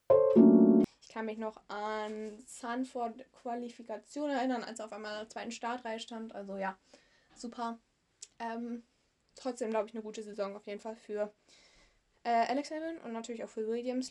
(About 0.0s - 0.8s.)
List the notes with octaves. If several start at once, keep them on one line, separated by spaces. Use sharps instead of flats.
A4 C5 C#5
F#3 A3 A#3 C#4 D4 F4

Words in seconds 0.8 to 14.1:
Ich kann mich noch an Sanford Qualifikation erinnern, als er auf einmal in der zweiten Startreihe stand. Also ja, super. Ähm, trotzdem glaube ich eine gute Saison auf jeden Fall für äh, Alex Allen und natürlich auch für Williams.